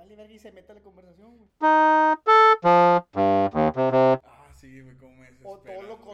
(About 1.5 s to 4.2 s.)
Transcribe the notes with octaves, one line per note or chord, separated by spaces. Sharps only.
D#4
A4
F3
G2
D#2
C3
C3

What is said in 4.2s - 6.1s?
Ah, sí, güey, cómo me O todo lo güey.